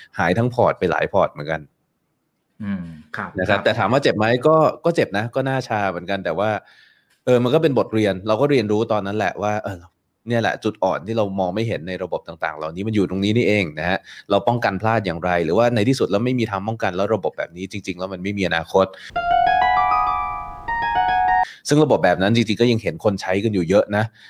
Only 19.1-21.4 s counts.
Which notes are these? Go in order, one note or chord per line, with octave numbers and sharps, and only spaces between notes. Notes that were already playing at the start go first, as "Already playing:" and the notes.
F5
F#5
G#5
B5
D6
D#6
D6
A#5
G#5
F#5
G#5
A#5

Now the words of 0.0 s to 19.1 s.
หายทั้งพอร์ตไปหลายพอร์ตเหมือนกันอืมครับนะครับ แต่ถามว่าเจ็บไหมก็ก็เจ็บนะ ก็น่าชาเหมือนกัน แต่ว่าเออมันก็เป็นบทเรียน เราก็เรียนรู้ตอนนั้นแหละว่าเออเนี่ยแหละจุดอ่อนที่เรามองไม่เห็นในระบบต่างๆ เหล่านี้มันอยู่ตรงนี้นี่เองนะฮะเราป้องกันพลาดอย่างไร หรือว่าในที่สุดเราไม่มีทางป้องกันแล้วระบบแบบนี้จริง ๆ แล้วมันไม่มีอนาคต